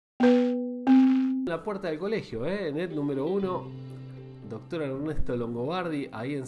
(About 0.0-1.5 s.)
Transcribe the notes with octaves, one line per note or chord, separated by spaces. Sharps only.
B3 B4
C4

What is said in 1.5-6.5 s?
la puerta del colegio, ¿eh? net número uno, doctor Ernesto Longobardi, ahí en